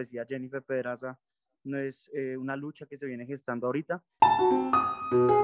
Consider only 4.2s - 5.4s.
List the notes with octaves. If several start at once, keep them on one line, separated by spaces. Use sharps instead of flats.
A5
F#4
C4
D#6
B2
G#4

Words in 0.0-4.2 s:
decía Jennifer Pedraza, no es eh, una lucha que se viene gestando ahorita,